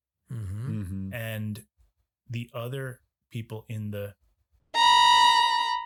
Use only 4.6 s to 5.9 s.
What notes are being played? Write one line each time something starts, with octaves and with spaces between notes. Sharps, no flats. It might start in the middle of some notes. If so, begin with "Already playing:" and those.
A#5 B5